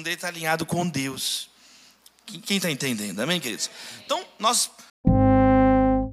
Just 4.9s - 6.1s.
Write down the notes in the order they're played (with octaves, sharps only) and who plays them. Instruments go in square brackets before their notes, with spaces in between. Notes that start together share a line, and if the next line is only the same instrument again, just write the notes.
[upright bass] G#1 [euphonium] C4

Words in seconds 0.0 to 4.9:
dele está alinhado com Deus. Quem está entendendo? Amém, queridos? Então, nós